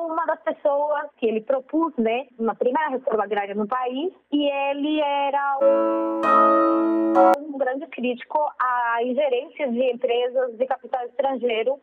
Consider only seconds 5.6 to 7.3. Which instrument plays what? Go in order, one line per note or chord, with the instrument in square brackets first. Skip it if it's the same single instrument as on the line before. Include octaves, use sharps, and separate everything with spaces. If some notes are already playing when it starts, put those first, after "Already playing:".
Already playing: [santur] A3 C#4 E4 C#5
A3 C#4 E4 D#5
F#3 C#4 E4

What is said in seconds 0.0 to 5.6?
uma das pessoas que ele propôs, né, uma primeira reforma agrária no país, e ele era